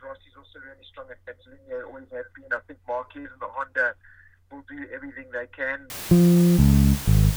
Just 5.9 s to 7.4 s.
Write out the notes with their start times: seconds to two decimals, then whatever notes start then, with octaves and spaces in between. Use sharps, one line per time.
6.11 F3
6.58 C#2
7.07 G#1